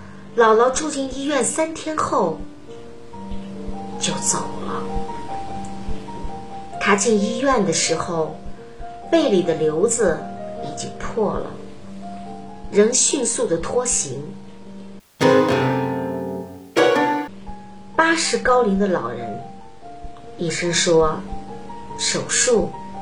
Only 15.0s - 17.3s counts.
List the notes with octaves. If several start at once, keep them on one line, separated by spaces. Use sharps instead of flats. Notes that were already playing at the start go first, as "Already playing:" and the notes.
G#2 D#3 C4 B4
F#2 C3 A3
A#4 B4 C#5 D5 F#5 G#5
D4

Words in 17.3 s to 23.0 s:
八十高龄的老人，医生说，手术